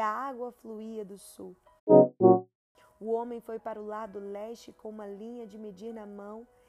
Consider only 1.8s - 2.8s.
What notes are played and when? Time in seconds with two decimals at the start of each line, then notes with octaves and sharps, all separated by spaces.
1.89 C#3 F#3 B3 D#4 G#4
2.21 A#2 F#3 C#4 F#4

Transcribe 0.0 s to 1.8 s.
a água fluía do sul.